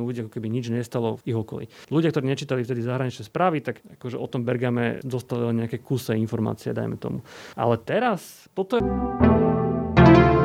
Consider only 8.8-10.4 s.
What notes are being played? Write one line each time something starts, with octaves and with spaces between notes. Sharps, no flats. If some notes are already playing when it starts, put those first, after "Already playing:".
Already playing: C2 B2 B3 G4
E2 B2 A3
D2 C3 F3 A3 F4
E4
F4